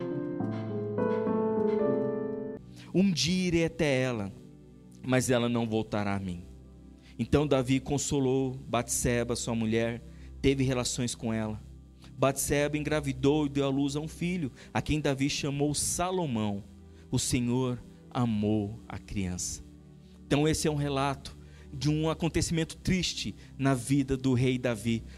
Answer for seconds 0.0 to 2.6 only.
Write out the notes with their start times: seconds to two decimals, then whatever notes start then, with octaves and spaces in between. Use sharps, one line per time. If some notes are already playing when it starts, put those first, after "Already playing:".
Already playing: C3 F3 C5
0.11 D3
0.40 A2
0.69 G#3
0.98 A3 B4
1.27 A3
1.56 G#3
1.79 D5
1.85 C3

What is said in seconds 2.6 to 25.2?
Um dia irei até ela, mas ela não voltará a mim. Então Davi consolou Batseba, sua mulher, teve relações com ela. Batseba engravidou e deu à luz a um filho, a quem Davi chamou Salomão. O Senhor amou a criança. Então, esse é um relato de um acontecimento triste na vida do rei Davi,